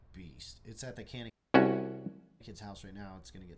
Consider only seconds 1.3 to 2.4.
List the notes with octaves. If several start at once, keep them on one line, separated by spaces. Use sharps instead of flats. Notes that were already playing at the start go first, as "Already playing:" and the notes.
C2 C#4 F#4